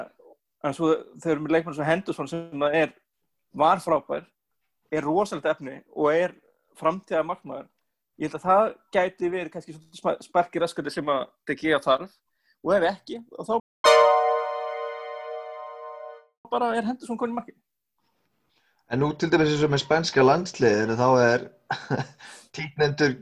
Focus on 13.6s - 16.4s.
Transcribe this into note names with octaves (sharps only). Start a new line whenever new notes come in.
A#4 D5 D#5 F#5 C6